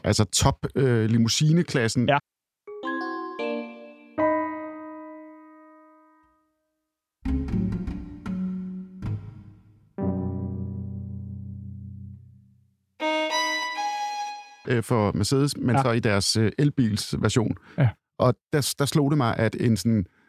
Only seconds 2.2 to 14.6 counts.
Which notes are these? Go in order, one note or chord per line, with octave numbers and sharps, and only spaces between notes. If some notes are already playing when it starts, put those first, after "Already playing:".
G#4
C4 E4 C6 G#6
F#4
A#3 D4 D7 E7
D#4 D#5 B5
C#2 C4
A1 F#3
F3
C#4 D4
F#3
G#2 D#3
F#2 B2 G3
D#4
B5
G#5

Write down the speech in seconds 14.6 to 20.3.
øh, for Mercedes, men ja. så i deres øh, elbilsversion. Ja. Og der, der slog det mig, at en sådan